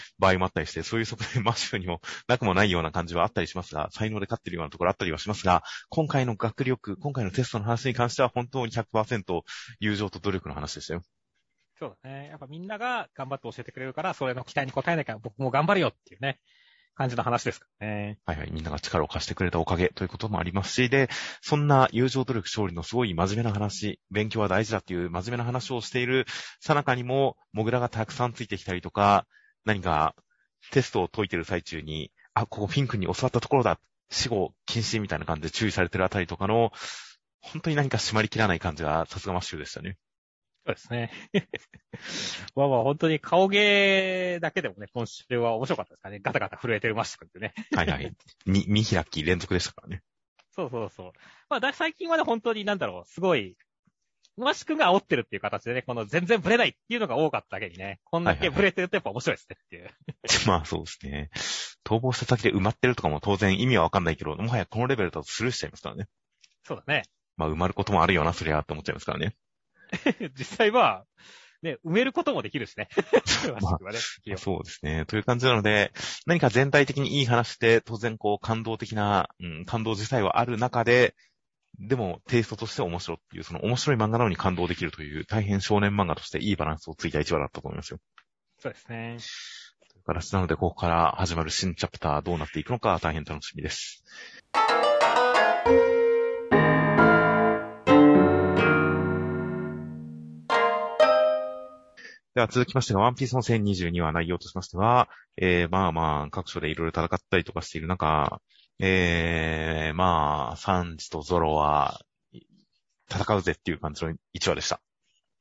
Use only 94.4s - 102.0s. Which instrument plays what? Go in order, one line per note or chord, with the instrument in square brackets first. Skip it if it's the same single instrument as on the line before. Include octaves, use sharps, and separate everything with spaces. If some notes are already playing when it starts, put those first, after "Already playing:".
[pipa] C#4 G#4 A4
E3 A#3 C4
D5
C3 D#3 A3 A#3
B3
G#3 A3 C4 F4
[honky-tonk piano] C4 A#4
A1 F2 D#3 G#4 A#6
A1 E3 A3 F5 B5 F6
[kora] D3 C4 C5
[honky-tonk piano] F#2
[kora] D#3 A#3 G#4
[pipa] G#3 A#3 F4
C4 D#5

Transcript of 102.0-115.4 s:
では続きましてが、ワンピースの1022話内容としましては、えー、まあまあ、各所でいろいろ戦ったりとかしている中、えー、まあ、サンジとゾロは、戦うぜっていう感じの1話でした。